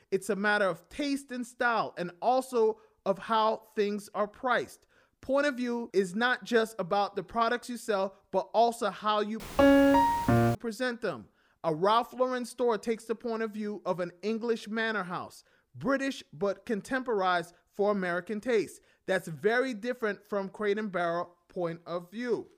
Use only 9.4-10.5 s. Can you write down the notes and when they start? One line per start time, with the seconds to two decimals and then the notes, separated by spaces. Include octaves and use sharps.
9.59 C#4
9.94 A#5
10.28 A#2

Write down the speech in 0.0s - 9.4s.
It's a matter of taste and style, and also of how things are priced. Point of view is not just about the products you sell, but also how you